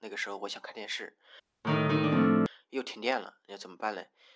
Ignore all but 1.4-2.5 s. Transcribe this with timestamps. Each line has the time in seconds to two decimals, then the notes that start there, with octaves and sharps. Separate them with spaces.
1.65 A2 D#3 D#4
1.89 D#3 D#4
2.03 D4
2.12 F3 A3 C4